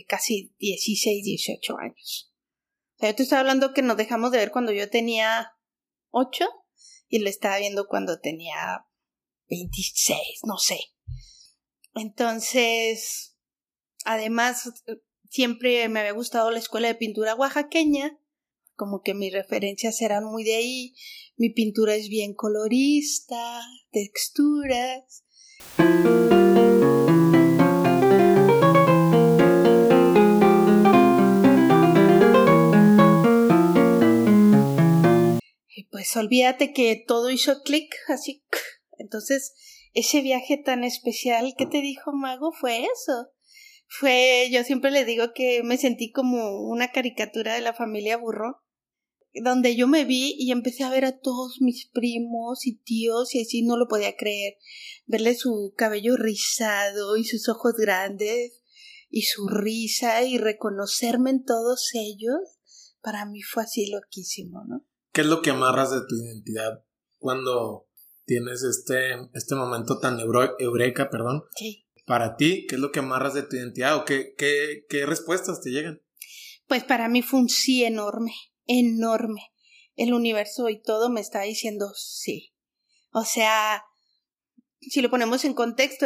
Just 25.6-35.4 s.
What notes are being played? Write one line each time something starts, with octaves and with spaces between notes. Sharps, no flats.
F3 E4
A#3
G3 F4
A#3
C#3
E3
C3 E4
F3 C#4
C3 F4
G4
G3
F4
C#3 G4
A#4
E3 C#5
C#5
E3 C5
A#3
F3 C#4
A#3
F3 C4
G#3 G#4
F3 G4
G#3
G4
C3 F4
G3
C3 C#4
E4
E3 G4
F4
G3 E4
F4
A#3 G#4
C5
E3 C#5
G#3
E3 C#5
A#3
F3 E4
A#3 C#4
A#2 E4
G#3
C#3
E3
A#2 F4